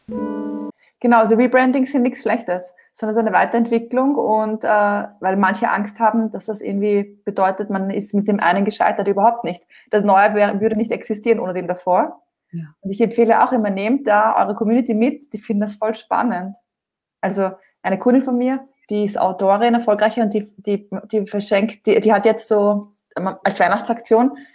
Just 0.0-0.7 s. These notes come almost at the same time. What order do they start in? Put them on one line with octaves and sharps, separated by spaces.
A3 B4 G#3 D4